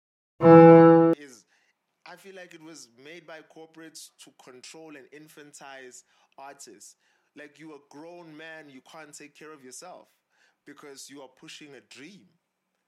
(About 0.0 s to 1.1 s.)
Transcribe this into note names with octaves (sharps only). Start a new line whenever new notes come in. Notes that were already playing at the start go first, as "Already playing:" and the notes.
E3